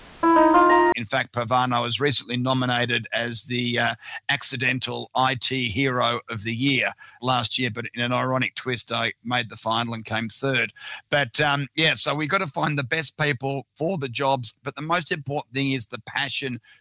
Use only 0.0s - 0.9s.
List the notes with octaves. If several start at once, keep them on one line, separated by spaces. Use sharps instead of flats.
E4
D#4
F4
A#5